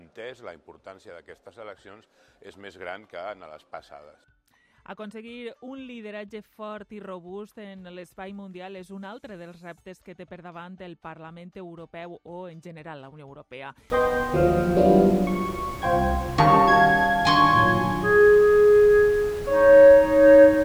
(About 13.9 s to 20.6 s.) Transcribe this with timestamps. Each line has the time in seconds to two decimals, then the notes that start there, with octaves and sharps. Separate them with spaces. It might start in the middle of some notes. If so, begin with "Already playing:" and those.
13.91 B3 D#5 G5 C6 G6
14.33 D#2 F3 F#3 F5
14.76 F#3 G3 B3 D4 E4 F4
15.27 C#6
15.82 C2 F4 C5 G5 G#6
16.38 D#3 G3 C#4 G4 F5 A5 C#6
16.67 F#4 G#6
17.25 D#3 D4 D#4 G#5 C6 C#6
17.55 A#2 F#3
18.03 G#4
19.47 D#4 C#5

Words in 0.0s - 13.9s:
entès la importància d'aquestes eleccions és més gran que en les passades. Aconseguir un lideratge fort i robust en l'espai mundial és un altre dels reptes que té per davant el Parlament Europeu o, en general, la Unió Europea.